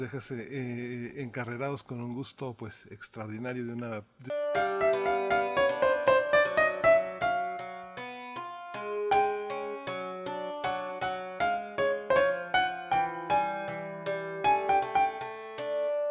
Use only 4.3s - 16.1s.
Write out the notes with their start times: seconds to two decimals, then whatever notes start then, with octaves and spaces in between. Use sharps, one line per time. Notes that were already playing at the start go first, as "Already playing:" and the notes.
Already playing: D4
4.55 G3 F5
4.81 E5
4.93 B3
5.06 F5
5.30 B3 F5
5.57 C#5
5.69 D4
5.82 C5
6.07 D4 C5
6.33 D5
6.45 F#3
6.57 D#5
6.84 F#3 E5
7.21 F#3 F5
7.59 F#3
7.97 B3
8.36 F4
8.74 G#3
9.11 G#3 G5
9.50 C#4
9.87 F#3
10.26 D4
10.64 F#3 F#5
11.01 F#3 F#5
11.40 G#3 F5
11.78 G#3 C#5
12.10 C5
12.16 F3 C#5
12.54 F3 F#5
12.91 E3 G5
13.30 G3 G#5
13.68 E3
14.06 G3
14.44 A3 G#5
14.69 G5
14.82 A3
14.95 G5
15.21 A3
15.58 D4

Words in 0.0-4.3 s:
dejas eh, eh, encarrerados con un gusto pues extraordinario de una, de